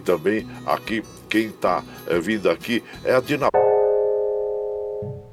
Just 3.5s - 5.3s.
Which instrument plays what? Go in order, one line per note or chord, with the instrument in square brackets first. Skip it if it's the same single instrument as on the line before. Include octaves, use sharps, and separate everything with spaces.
[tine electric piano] G#4 C5 D5 D#5 F#5 A5